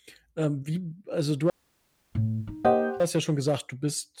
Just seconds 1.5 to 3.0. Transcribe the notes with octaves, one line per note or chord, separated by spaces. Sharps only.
A2
D#4
A#3 G4 C5 D#5 F#5 G6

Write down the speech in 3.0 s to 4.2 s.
hast ja schon gesagt, du bist